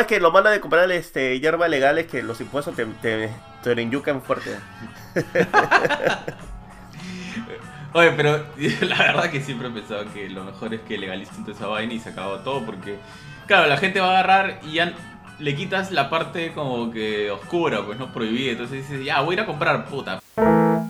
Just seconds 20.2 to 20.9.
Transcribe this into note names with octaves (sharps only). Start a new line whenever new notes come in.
E3 A3 A#4